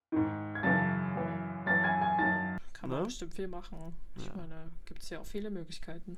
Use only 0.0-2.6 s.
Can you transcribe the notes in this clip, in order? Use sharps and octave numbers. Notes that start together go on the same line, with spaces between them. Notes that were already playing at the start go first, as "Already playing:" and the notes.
G#2 D#3
G#6
F#2 C#3 E3 A5 A6
F#2 E3
F#2 E3 A5 A6
G#5 G#6
G#5 G#6
F#2 D#3 A5 A6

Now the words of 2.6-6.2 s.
kann man ne? bestimmt viel machen. Ich Ja. meine, gibt es ja auch viele Möglichkeiten.